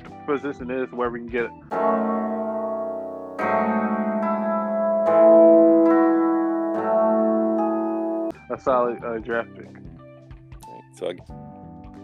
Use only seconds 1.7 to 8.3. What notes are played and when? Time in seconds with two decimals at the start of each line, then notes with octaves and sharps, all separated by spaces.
1.71 F#2 D#3 F#3 A3 C#4
3.39 G#2 F#3 A3 D#4
4.22 E4
5.06 A2 E3 G#3
5.85 E4 F#4
6.74 A2 F#3 A3
7.58 G#4